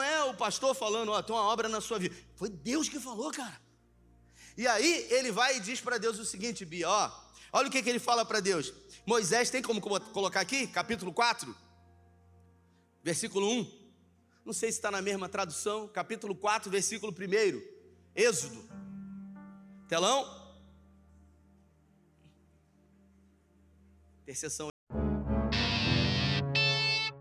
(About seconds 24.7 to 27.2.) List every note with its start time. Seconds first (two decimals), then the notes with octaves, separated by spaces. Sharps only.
24.91 D2 G#3
25.24 C#2 A2 A3
25.53 G2 B2 A#3
25.83 E2 B2 D3
26.22 C#3
26.56 A4